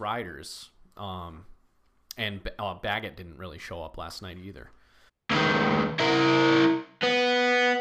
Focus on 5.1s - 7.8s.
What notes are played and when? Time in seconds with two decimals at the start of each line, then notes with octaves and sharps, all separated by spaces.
5.31 C#2 D#3
6.00 E4 A#4
7.03 B3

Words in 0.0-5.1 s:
riders, um, and uh, Baggett didn't really show up last night either.